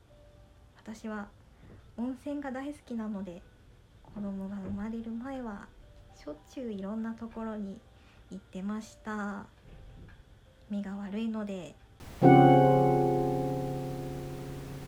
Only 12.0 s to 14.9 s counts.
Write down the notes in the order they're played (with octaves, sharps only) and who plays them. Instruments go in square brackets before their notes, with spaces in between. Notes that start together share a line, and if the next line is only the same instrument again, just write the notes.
[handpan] C#3 F3 C4 C#4 G4 F#5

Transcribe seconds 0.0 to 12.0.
私は温泉が大好きなので子供が生まれる前はしょっちゅういろんなところに行ってました。目が悪いので